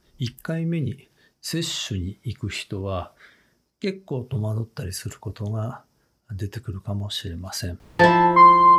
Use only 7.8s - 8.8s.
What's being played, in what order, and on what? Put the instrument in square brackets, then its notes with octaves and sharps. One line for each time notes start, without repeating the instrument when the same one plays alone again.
[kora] F3 E4 [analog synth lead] A5
[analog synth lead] C6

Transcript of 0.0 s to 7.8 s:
一回目に接種に行く人は、結構戸惑ったりすることが出てくるかもしれません。